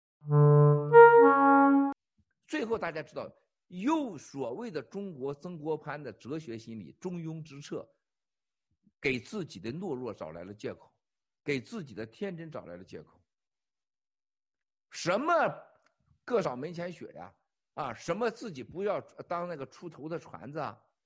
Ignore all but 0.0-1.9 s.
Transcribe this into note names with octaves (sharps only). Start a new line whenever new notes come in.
D3
A#4
C#4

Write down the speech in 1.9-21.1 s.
最后大家知道，又所谓的中国曾国藩的哲学心理，中庸之策，给自己的懦弱找来了借口，给自己的天真找来了借口。什么各扫门前雪呀？啊，什么自己不要当那个出头的船子啊？